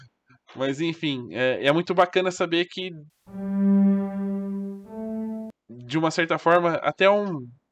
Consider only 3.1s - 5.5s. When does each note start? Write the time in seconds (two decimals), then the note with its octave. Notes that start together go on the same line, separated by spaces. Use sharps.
3.30 G3
4.86 A3